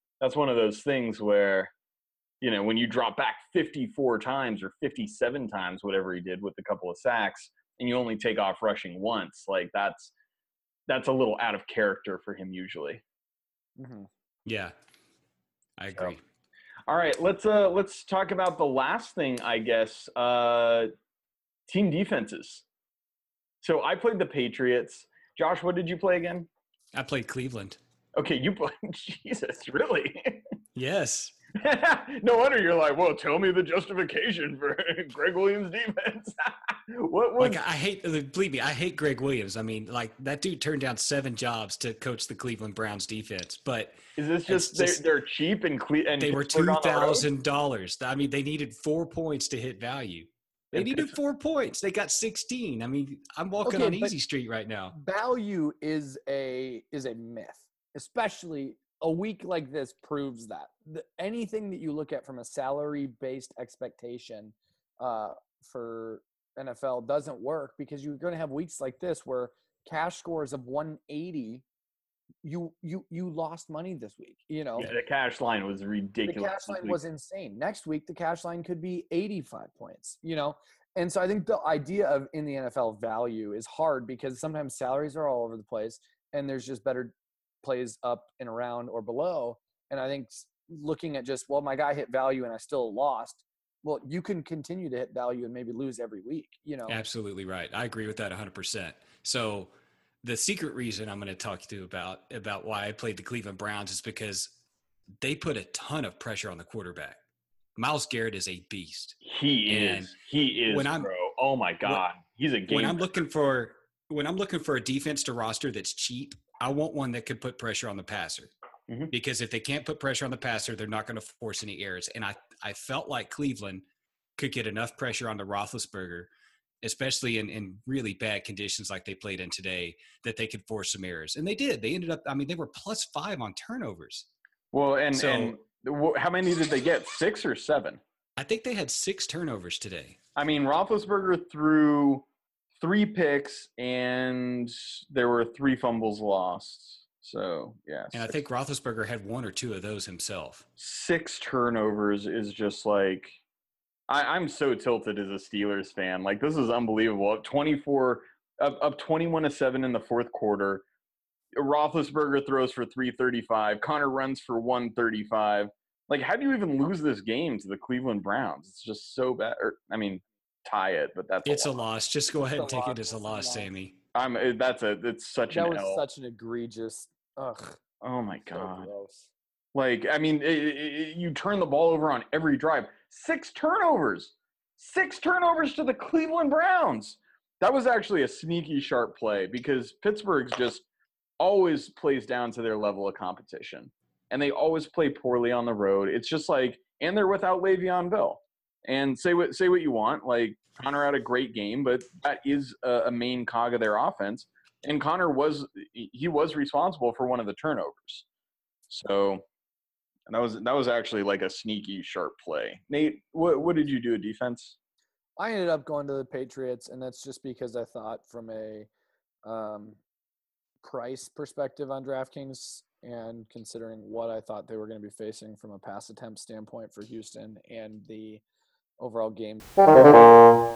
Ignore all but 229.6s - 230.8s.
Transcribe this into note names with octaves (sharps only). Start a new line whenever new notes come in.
G3
D#3
C3
D3
A#2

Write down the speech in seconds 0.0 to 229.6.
that's one of those things where you know when you drop back 54 times or 57 times whatever he did with a couple of sacks and you only take off rushing once like that's that's a little out of character for him usually. Mm-hmm. Yeah, I agree. So, all right, let's uh let's talk about the last thing, I guess. Uh, team defenses. So I played the Patriots. Josh, what did you play again? I played Cleveland. Okay, you played. Jesus, really? Yes. no wonder you're like, well, tell me the justification for Gregg Williams' defense. what was? Like, I hate, uh, believe me, I hate Gregg Williams. I mean, like that dude turned down seven jobs to coach the Cleveland Browns defense. But is this just, just they're, they're, cheap and, Cle- and they were two thousand dollars. I mean, they needed four points to hit value. They needed four points. They got sixteen. I mean, I'm walking okay, on easy street right now. Value is a is a myth, especially a week like this proves that the, anything that you look at from a salary based expectation uh, for NFL doesn't work because you're going to have weeks like this where cash scores of 180 you you you lost money this week you know? Yeah, the cash line was ridiculous the cash line was insane. Next week the cash line could be 85 points you know? And so i think the idea of in the nfl value is hard because sometimes salaries are all over the place and there's just better plays up and around or below. And I think looking at just, well, my guy hit value and I still lost. Well, you can continue to hit value and maybe lose every week, you know? Absolutely right. I agree with that 100%. So, the secret reason I'm going to talk to you about about why I played the Cleveland Browns is because they put a ton of pressure on the quarterback. Myles Garrett is a beast. He and is. He is, when I'm, bro. Oh my god, when, he's a game. When I'm looking for when I'm looking for a defense to roster that's cheap, I want one that could put pressure on the passer. Mm-hmm. Because if they can't put pressure on the passer, they're not going to force any errors. And I, I felt like Cleveland could get enough pressure on the Roethlisberger, especially in, in really bad conditions like they played in today, that they could force some errors. And they did. They ended up, I mean, they were plus five on turnovers. Well, and, so, and how many did they get? Six or seven? I think they had six turnovers today. I mean, Roethlisberger threw three picks and there were three fumbles lost. So yeah, and I think Roethlisberger had one or two of those himself. Six turnovers is just like I, am so tilted as a Steelers fan. Like this is unbelievable. Up 24, up, up 21 to seven in the fourth quarter. Roethlisberger throws for 335. Conner runs for 135. Like, how do you even lose this game to the Cleveland Browns? It's just so bad. Or, I mean, tie it, but that's it's a, a loss. Just go ahead and take it as a loss, Sammy. I'm. That's a. It's such that an. was L. such an egregious. Ugh. Oh my god. like I mean, it, it, you turn the ball over on every drive. Six turnovers. Six turnovers to the Cleveland Browns. That was actually a sneaky sharp play because Pittsburgh's just always plays down to their level of competition. And they always play poorly on the road. It's just like, and they're without Le'Veon Bell. And say what say what you want. Like Conner had a great game, but that is a, a main cog of their offense. And Conner was he was responsible for one of the turnovers. So that was that was actually like a sneaky sharp play. Nate, what what did you do at defense? I ended up going to the Patriots, and that's just because I thought from a um, price perspective on DraftKings and considering what I thought they were going to be facing from a pass attempt standpoint for Houston and the overall game